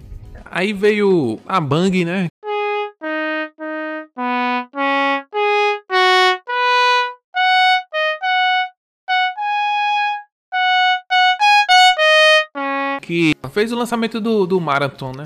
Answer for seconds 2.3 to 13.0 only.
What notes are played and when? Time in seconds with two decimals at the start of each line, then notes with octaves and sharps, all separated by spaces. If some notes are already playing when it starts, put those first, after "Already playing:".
2.46 G#4
3.03 D#4
3.61 D#4
4.19 B3
4.76 C#4
5.34 G#4
5.92 F#4
6.50 B4
7.36 F#5
7.94 D#5
8.23 F#5
9.09 F#5
9.39 G#5
10.54 F#5
11.11 F#5
11.40 G#5
11.69 F#5
11.98 D#5
12.56 C#4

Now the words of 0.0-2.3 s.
Aí veio a Bang, né?